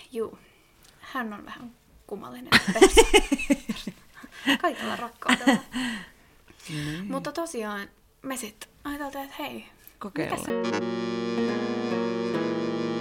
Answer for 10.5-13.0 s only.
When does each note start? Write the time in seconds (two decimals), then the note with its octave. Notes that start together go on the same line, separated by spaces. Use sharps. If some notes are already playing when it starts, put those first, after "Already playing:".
Already playing: F#3 A#3
10.63 A#2
10.71 G#2
10.80 A#2
11.38 A#3
11.48 G#3 B3
11.91 F#3 A#3
12.34 E3 G#3